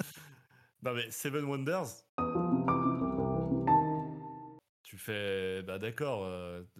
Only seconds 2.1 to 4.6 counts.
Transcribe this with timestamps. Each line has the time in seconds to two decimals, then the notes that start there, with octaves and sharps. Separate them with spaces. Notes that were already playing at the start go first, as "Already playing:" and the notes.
2.18 E2 D#6
2.35 F3
2.52 C3
2.68 E3 D6
2.85 C3
3.01 C2
3.18 C2
3.34 E3
3.51 C3
3.67 D#3 A5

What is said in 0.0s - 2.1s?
Non mais Seven Wonders,